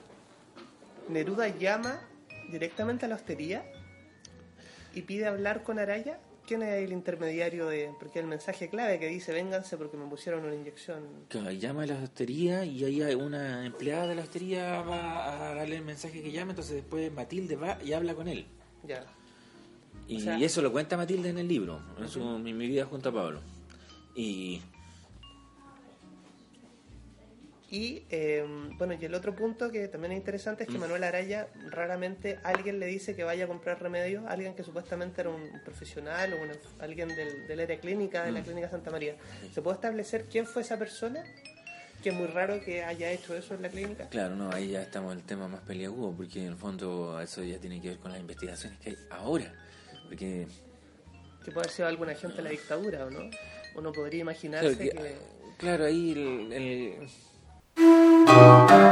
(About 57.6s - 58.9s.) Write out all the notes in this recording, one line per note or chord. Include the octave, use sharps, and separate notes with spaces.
E4
B2 D#4 G4 D#5 C#6
G2 E3 G3 F5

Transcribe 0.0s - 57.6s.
Neruda llama directamente a la hostería y pide hablar con Araya ¿Quién es el intermediario de.? Porque el mensaje clave que dice: vénganse porque me pusieron una inyección. Que llama a la hostería y ahí hay una empleada de la hostería va a darle el mensaje que llama, entonces después Matilde va y habla con él. Ya. Y, eso lo cuenta Matilde en el libro, en, su, en mi vida junto a Pablo. Y y eh, bueno, y el otro punto que también es interesante es que mm. Manuel Araya raramente alguien le dice que vaya a comprar remedios, alguien que supuestamente era un profesional o alguien del, del, área clínica de la mm. clínica Santa María. ¿Se puede establecer quién fue esa persona? Que es muy raro que haya hecho eso en la clínica. Claro, no, ahí ya estamos en el tema más peliagudo, porque en el fondo eso ya tiene que ver con las investigaciones que hay ahora. Porque. Que puede haber sido algún agente de la dictadura, ¿o no? Uno podría imaginarse que. Claro, ahí el